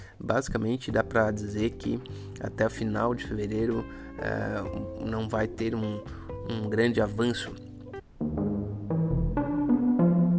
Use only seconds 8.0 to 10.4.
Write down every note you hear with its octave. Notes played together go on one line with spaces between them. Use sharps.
D#2
G#2
E3
F1
D4
B3
F3